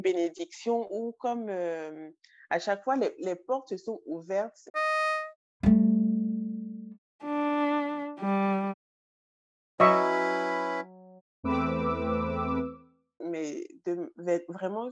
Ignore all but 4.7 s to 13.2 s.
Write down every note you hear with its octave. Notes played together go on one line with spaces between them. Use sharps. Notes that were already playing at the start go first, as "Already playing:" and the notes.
D#5
G3 A3
D4
G3
F#3 C#4 E4 B4 D#5 E5 C#6
E2 A3 C4 B4 D6 E6